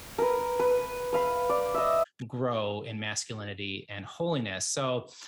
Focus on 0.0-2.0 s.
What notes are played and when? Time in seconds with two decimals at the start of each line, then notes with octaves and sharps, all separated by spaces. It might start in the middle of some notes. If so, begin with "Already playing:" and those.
0.18 A#4 B4
0.59 B4
1.13 B4 F5 B5
1.49 D5
1.74 D#5 E5